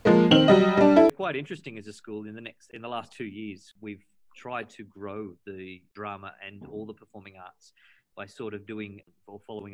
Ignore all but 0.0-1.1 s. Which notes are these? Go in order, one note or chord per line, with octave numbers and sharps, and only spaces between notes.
F3 G#3 A#3
D#3 C4 F#7
F#3 G3 D#5
G3 D4
E4 A4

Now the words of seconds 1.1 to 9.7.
quite interesting as a school. In the next, in the last two years, we've tried to grow the drama and all the performing arts by sort of doing or following